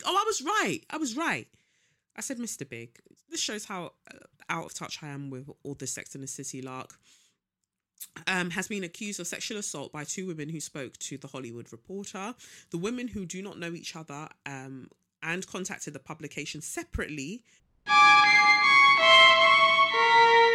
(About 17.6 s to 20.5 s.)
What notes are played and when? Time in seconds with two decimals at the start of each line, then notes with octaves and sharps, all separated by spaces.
17.89 G#5 D6
18.26 C7
18.64 C#6
19.00 E5 C6
19.40 C#6
19.92 A#4 B6